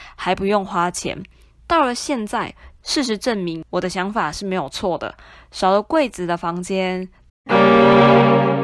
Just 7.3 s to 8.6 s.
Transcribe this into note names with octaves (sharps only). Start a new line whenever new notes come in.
C#3 G3 A#3 C#4